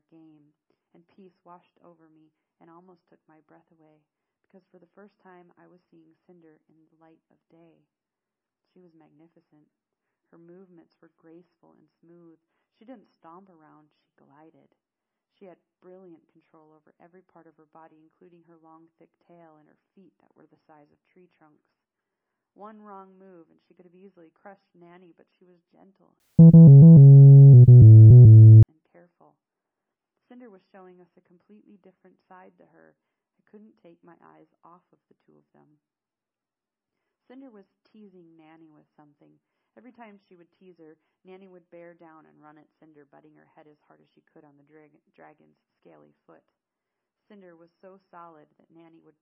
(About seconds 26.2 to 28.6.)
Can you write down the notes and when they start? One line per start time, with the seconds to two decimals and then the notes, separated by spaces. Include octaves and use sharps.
26.39 E3
26.53 E3
26.67 C#3
26.82 E3
26.96 C#3
27.53 B2
27.68 B2
27.82 A2
28.10 B2
28.25 A2